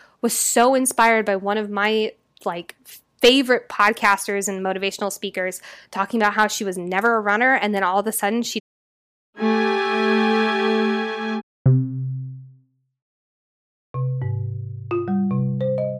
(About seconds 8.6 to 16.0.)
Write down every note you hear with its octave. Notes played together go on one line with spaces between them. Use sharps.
A3 G4 G#5
C3
C3
G#2
F4
G3
C3
C5
D#5